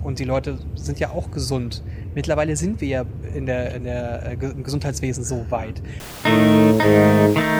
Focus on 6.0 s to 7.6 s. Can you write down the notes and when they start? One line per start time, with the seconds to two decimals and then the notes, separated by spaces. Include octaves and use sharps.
6.25 A2 D#3 A3 D#4
6.80 G#2 D#3 A3 D#4
7.36 D#3 A3 D#4